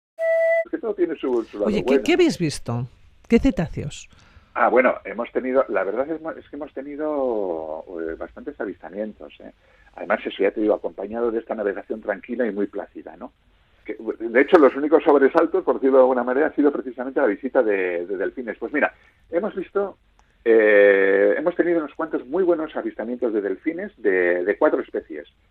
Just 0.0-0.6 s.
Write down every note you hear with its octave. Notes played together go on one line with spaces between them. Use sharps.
E5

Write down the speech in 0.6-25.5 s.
Es que todo tiene su, su Oye, ¿qué, habéis visto? ¿Qué cetáceos? Ah, bueno, hemos tenido, la verdad es, que hemos tenido eh, bastantes avistamientos. ¿eh? Además, eso ya te digo, acompañado de esta navegación tranquila y muy plácida, ¿no? De hecho, los únicos sobresaltos, por decirlo de alguna manera, ha sido precisamente la visita de, delfines. Pues mira, hemos visto, eh, hemos tenido unos cuantos muy buenos avistamientos de delfines de, de cuatro especies.